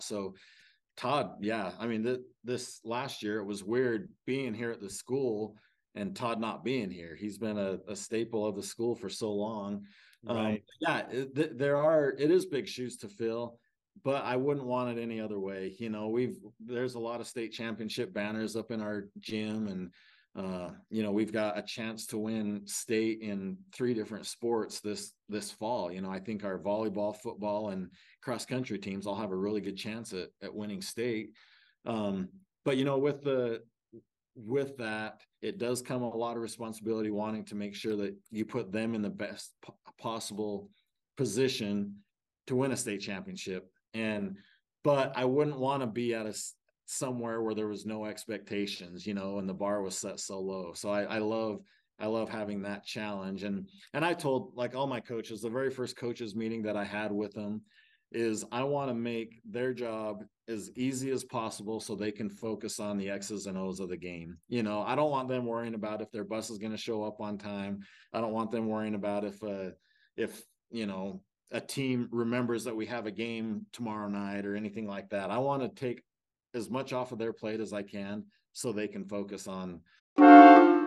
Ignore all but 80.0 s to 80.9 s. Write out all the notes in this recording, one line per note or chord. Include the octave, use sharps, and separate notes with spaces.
D4 F#4 A4 C5 F5
D4
D#4
F4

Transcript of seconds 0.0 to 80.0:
So Todd, yeah, I mean th- this last year it was weird being here at the school and Todd not being here. He's been a, a staple of the school for so long. Um, right. Um, yeah, th- there are it is big shoes to fill but I wouldn't want it any other way. You know, we've there's a lot of state championship banners up in our gym, and uh, you know, we've got a chance to win state in three different sports this this fall. You know, I think our volleyball, football, and cross country teams all have a really good chance at at winning state. Um, but you know, with the with that, it does come a lot of responsibility wanting to make sure that you put them in the best possible position to win a state championship. And but I wouldn't want to be at a somewhere where there was no expectations, you know, and the bar was set so low. So I, I love I love having that challenge. And and I told like all my coaches, the very first coaches meeting that I had with them is I want to make their job as easy as possible so they can focus on the X's and O's of the game. You know, I don't want them worrying about if their bus is going to show up on time. I don't want them worrying about if uh if, you know, a team remembers that we have a game tomorrow night or anything like that. I want to take as much off of their plate as I can so they can focus on